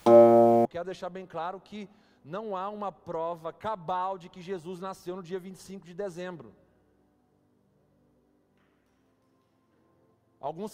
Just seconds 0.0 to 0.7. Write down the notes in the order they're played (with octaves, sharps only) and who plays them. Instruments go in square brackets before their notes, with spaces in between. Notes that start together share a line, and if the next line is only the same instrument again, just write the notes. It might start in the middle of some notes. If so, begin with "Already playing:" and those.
[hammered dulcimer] A#2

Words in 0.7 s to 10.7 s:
quero deixar bem claro que não há uma prova cabal de que Jesus nasceu no dia 25 de dezembro. Alguns